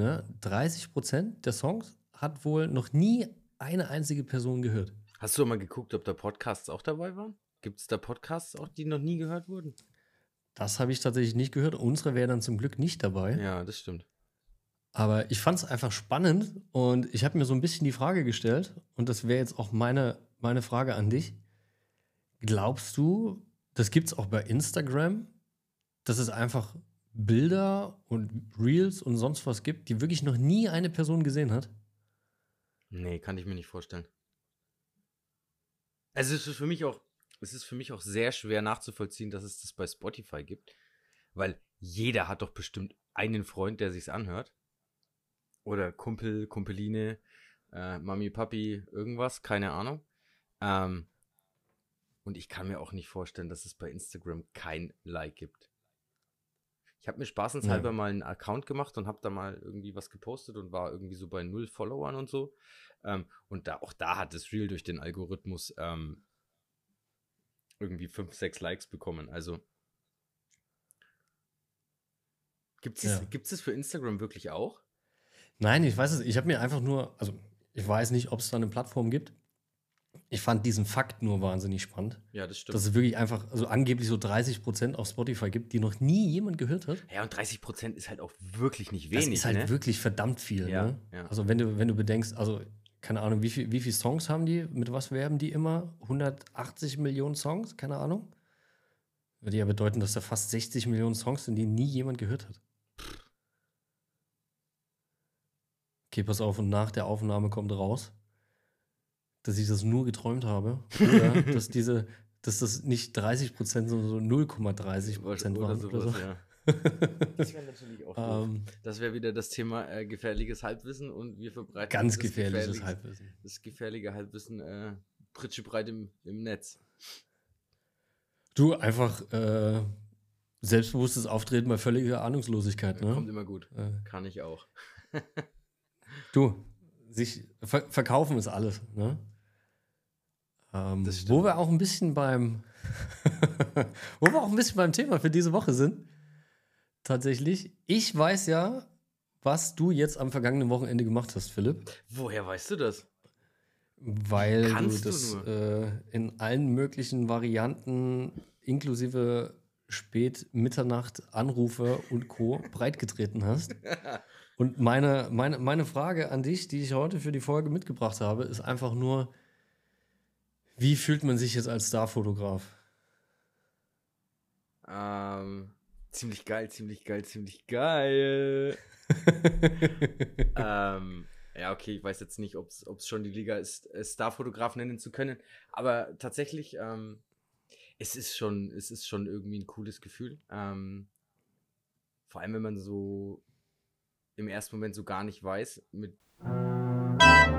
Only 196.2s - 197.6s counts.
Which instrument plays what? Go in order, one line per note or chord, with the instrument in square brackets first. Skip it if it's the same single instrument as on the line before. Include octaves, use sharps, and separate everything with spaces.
[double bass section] B2 F3
[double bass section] D#2 D3 C4 [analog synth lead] E5 [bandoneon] B5 G6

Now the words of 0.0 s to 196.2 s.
ne? 30 Prozent der Songs hat wohl noch nie eine einzige Person gehört. Hast du mal geguckt, ob da Podcasts auch dabei waren? Gibt es da Podcasts auch, die noch nie gehört wurden? Das habe ich tatsächlich nicht gehört. Unsere wäre dann zum Glück nicht dabei. Ja, das stimmt. Aber ich fand es einfach spannend und ich habe mir so ein bisschen die Frage gestellt, und das wäre jetzt auch meine, meine Frage an dich. Glaubst du, das gibt es auch bei Instagram, dass es einfach Bilder und Reels und sonst was gibt, die wirklich noch nie eine Person gesehen hat? Nee, kann ich mir nicht vorstellen. Also es ist für mich auch, es ist für mich auch sehr schwer nachzuvollziehen, dass es das bei Spotify gibt, weil jeder hat doch bestimmt einen Freund, der sich's anhört. Oder Kumpel, Kumpeline, äh, Mami, Papi, irgendwas, keine Ahnung. Ähm, und ich kann mir auch nicht vorstellen, dass es bei Instagram kein Like gibt. Ich habe mir spaßenshalber Ja. mal einen Account gemacht und habe da mal irgendwie was gepostet und war irgendwie so bei null Followern und so. Ähm, und da auch da hat das Reel durch den Algorithmus ähm, irgendwie fünf, sechs Likes bekommen. Also gibt es Ja. gibt's das für Instagram wirklich auch? Nein, ich weiß es. Ich habe mir einfach nur, also ich weiß nicht, ob es da eine Plattform gibt. Ich fand diesen Fakt nur wahnsinnig spannend, Ja, das stimmt. dass es wirklich einfach, also angeblich so 30 Prozent auf Spotify gibt, die noch nie jemand gehört hat. ja, und 30 Prozent ist halt auch wirklich nicht Das wenig. ist halt ne? wirklich verdammt viel. Ja, ne? ja. Also wenn du, wenn du bedenkst, also keine Ahnung, wie, viel, wie viele Songs haben die? Mit was werben die immer? 180 Millionen Songs? Keine Ahnung. Würde ja bedeuten, dass da fast 60 Millionen Songs sind, die nie jemand gehört hat. Okay, pass auf, und nach der Aufnahme kommt raus, dass ich das nur geträumt habe. Oder dass diese, dass das nicht 30 Prozent, sondern so 0,30 Prozent oder waren. sowas, Oder so. ja. Das wäre natürlich auch doof. Ähm, Das wäre wieder das Thema äh, gefährliches Halbwissen und wir verbreiten ganz das gefährliches gefährliche- Halbwissen. Das gefährliche Halbwissen äh, pritschebreit im, im Netz. Du, einfach äh, selbstbewusstes Auftreten bei völliger Ahnungslosigkeit, Kommt ne? immer gut. Äh, Kann ich auch. du, sich ver verkaufen ist alles, ne? Ähm, wo wir auch ein bisschen beim wo wir auch ein bisschen beim Thema für diese Woche sind. Tatsächlich. Ich weiß ja, was du jetzt am vergangenen Wochenende gemacht hast, Philipp. Woher weißt du das? Weil Kannst du du das nur? äh, in allen möglichen Varianten inklusive spät Mitternacht Anrufe und Co. breitgetreten hast. Und meine, meine, meine Frage an dich, die ich heute für die Folge mitgebracht habe, ist einfach nur, wie fühlt man sich jetzt als Starfotograf? Ähm, ziemlich geil, ziemlich geil, ziemlich geil. ähm, ja, okay, ich weiß jetzt nicht, ob es schon die Liga ist, äh, Starfotograf nennen zu können, aber tatsächlich, ähm, es ist schon, es ist schon irgendwie ein cooles Gefühl. Ähm, vor allem, wenn man so im ersten Moment so gar nicht weiß, mit